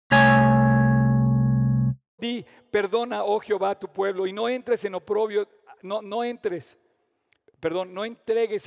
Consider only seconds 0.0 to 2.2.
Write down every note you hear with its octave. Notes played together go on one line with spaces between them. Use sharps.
C2 A3 C#5 G#5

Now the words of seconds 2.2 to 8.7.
di, perdona, oh Jehová, tu pueblo, y no entres en oprobio, no, no entres, perdón, no entregues